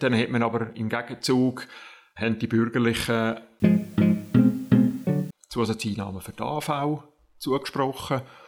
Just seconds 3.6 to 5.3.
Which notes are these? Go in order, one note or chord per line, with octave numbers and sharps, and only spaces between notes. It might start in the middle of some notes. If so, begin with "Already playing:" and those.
G#2 F3 G#3
G#2 F3 G#3
B2 G#3 C4
B2 G#3 C4
D3 F#3